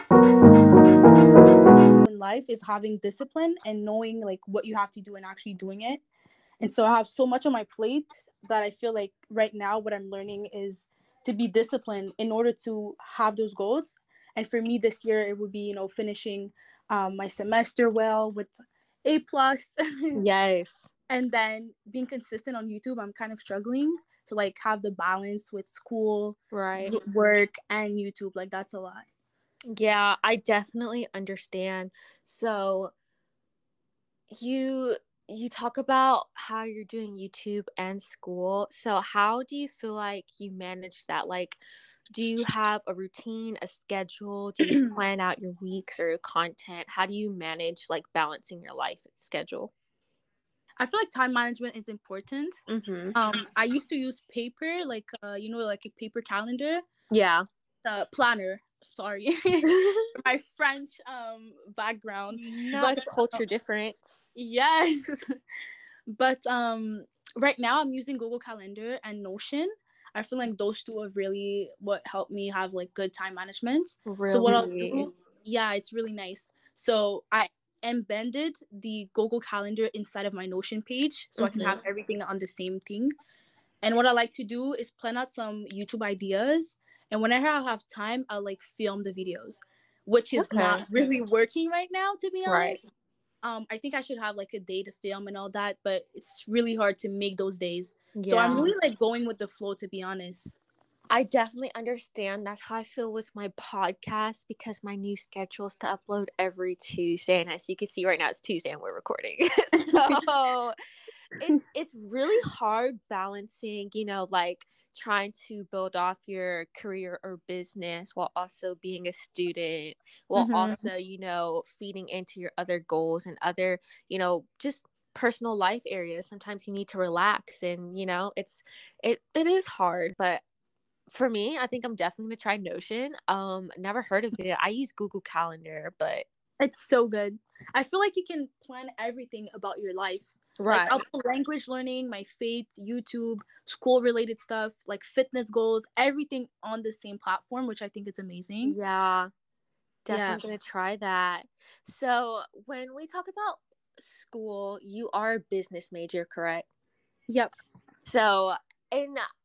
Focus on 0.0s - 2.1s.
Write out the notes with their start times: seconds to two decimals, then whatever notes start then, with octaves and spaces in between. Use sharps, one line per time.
0.11 F#3 B3 F#4 A#4
0.42 G#2 D#3 A#3 D#4
0.72 F#3 A#3 D#4
1.03 E3 A#3 D#4 A#4
1.34 F#3 A#3 E4 B4 D#5
1.65 B2 G#3 B3 D#4 F#4